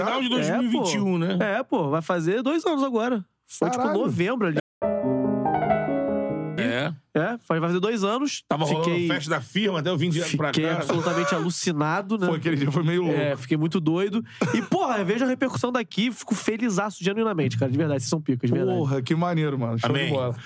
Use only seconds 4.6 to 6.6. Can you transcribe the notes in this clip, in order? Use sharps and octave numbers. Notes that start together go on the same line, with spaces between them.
G#3 D5 E5
C3
G#3
D#3 G5
F#5
F5
G#3 E5 F#5
C#4
G#3
D#3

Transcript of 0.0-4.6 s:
Final de É, 2021, pô. né? É, pô, vai fazer dois anos agora. Foi Caralho. tipo novembro ali.